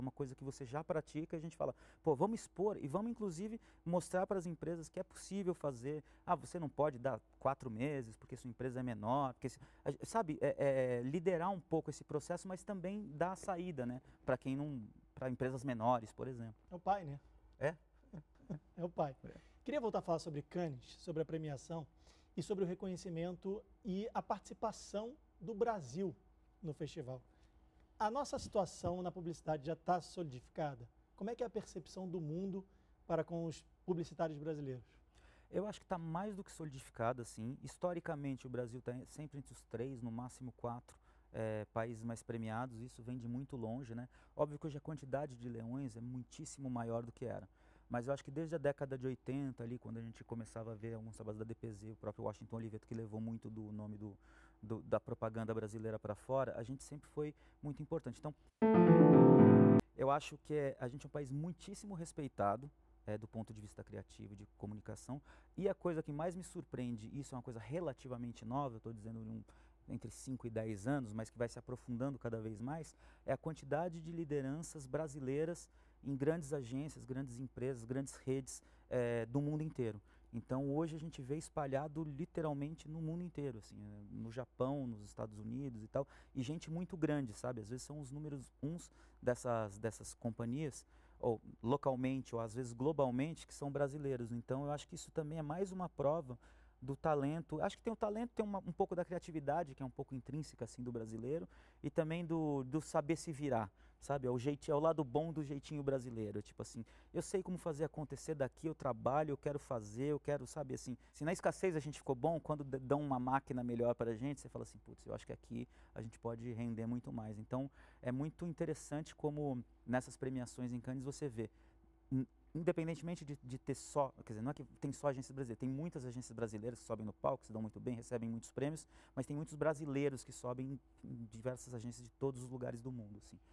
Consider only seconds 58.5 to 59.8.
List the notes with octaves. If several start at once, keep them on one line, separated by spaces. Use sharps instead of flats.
A3
F3
E3
D3
C3
A2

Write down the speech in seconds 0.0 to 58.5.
É uma coisa que você já pratica e a gente fala, pô, vamos expor e vamos inclusive mostrar para as empresas que é possível fazer. Ah, você não pode dar quatro meses porque sua empresa é menor, porque sabe? É, é, liderar um pouco esse processo, mas também dar a saída, né? Para quem não, para empresas menores, por exemplo. É o pai, né? É. É o pai. É. Queria voltar a falar sobre Cannes, sobre a premiação e sobre o reconhecimento e a participação do Brasil no festival. A nossa situação na publicidade já está solidificada? Como é que é a percepção do mundo para com os publicitários brasileiros? Eu acho que está mais do que solidificada, assim. Historicamente, o Brasil está sempre entre os três, no máximo quatro é, países mais premiados. Isso vem de muito longe, né? Óbvio que hoje a quantidade de leões é muitíssimo maior do que era. Mas eu acho que desde a década de 80, ali, quando a gente começava a ver alguns trabalhos da DPZ, o próprio Washington Oliveto, que levou muito do nome do, do da propaganda brasileira para fora, a gente sempre foi muito importante. Então,